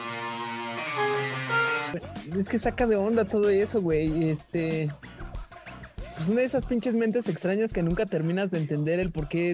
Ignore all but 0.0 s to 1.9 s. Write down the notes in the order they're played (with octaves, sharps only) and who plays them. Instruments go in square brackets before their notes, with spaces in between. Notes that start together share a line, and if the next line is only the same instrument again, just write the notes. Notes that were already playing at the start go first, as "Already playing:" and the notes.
Already playing: [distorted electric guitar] A#2
D#3
D3
[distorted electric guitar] C3 [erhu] G#4
[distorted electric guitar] C3
C3
[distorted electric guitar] C3 [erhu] A#4
[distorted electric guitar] D3